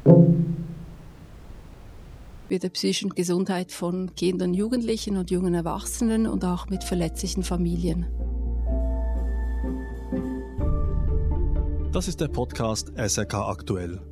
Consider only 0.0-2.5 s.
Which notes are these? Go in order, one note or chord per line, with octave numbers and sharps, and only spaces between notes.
C#3 E3 F3